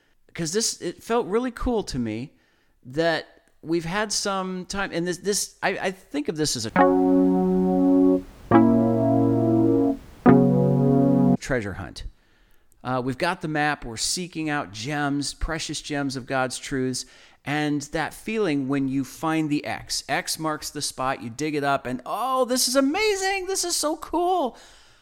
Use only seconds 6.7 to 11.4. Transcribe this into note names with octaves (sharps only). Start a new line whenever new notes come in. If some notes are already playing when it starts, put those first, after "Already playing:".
F#3 C#4 F#4
A#2 A#3 C#4 E4
C#3 F#3 B3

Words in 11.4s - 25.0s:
treasure hunt. Uh, we've got the map. We're seeking out gems, precious gems of God's truths, and that feeling when you find the X. X marks the spot. You dig it up, and oh, this is amazing! This is so cool.